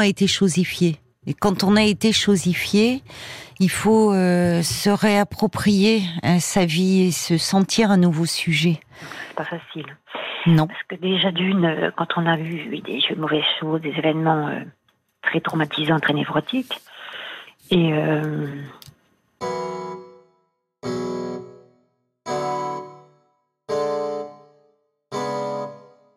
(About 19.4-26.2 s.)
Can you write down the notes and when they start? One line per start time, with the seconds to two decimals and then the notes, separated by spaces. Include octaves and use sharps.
19.41 F#2 E3 B3
20.83 E2 B2 F#3
22.26 D3 F#3 B3 E4
23.69 D3 G#3 D4
25.12 C#3 G#3 B3 D4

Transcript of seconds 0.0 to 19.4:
a été chosifié. Et quand on a été chosifié, il faut euh, se réapproprier euh, sa vie et se sentir un nouveau sujet. C'est pas facile. Non. Parce que déjà d'une, quand on a vu des mauvaises choses, des événements très traumatisant, très névrotique. Et euh,